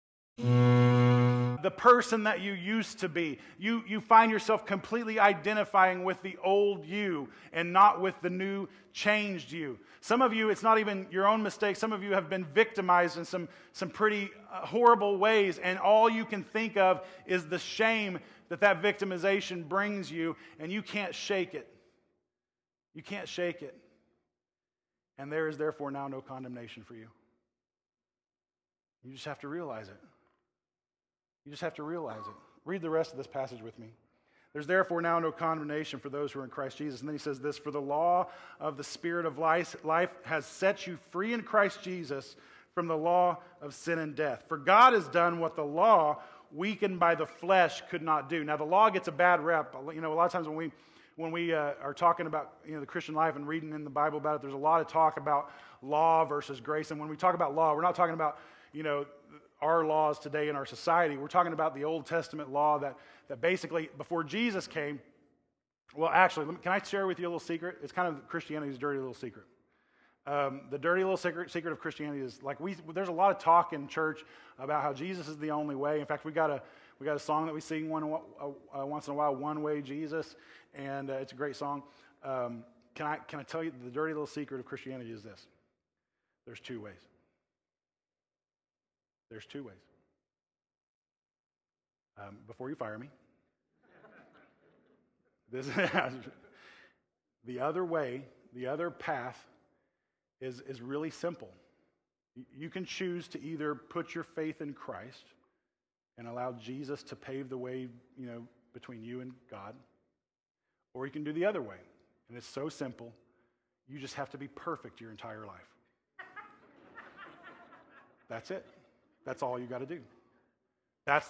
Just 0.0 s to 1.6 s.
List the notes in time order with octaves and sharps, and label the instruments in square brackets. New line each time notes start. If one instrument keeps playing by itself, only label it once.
[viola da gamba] B2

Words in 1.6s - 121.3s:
the person that you used to be. You, you find yourself completely identifying with the old you and not with the new, changed you. Some of you, it's not even your own mistake. Some of you have been victimized in some, some pretty uh, horrible ways, and all you can think of is the shame that that victimization brings you, and you can't shake it. You can't shake it. And there is therefore now no condemnation for you. You just have to realize it. You just have to realize it. Read the rest of this passage with me. There's therefore now no condemnation for those who are in Christ Jesus. And then he says this For the law of the Spirit of life, has set you free in Christ Jesus from the law of sin and death. For God has done what the law, weakened by the flesh, could not do. Now, the law gets a bad rep. You know, a lot of times when we when we uh, are talking about you know, the Christian life and reading in the Bible about it, there's a lot of talk about law versus grace. And when we talk about law, we're not talking about you know our laws today in our society. We're talking about the Old Testament law that, that basically, before Jesus came, well, actually, me, can I share with you a little secret? It's kind of Christianity's dirty little secret. Um, the dirty little secret, secret of Christianity is like we, there's a lot of talk in church about how Jesus is the only way. In fact, we got a, we got a song that we sing one, uh, once in a while, One Way Jesus, and uh, it's a great song. Um, can, I, can I tell you the dirty little secret of Christianity is this? There's two ways. There's two ways. Um, before you fire me, this the other way, the other path is, is really simple. You can choose to either put your faith in Christ and allow Jesus to pave the way, you know, between you and God, or you can do the other way. And it's so simple. You just have to be perfect your entire life. That's it. That's all you got to do. That's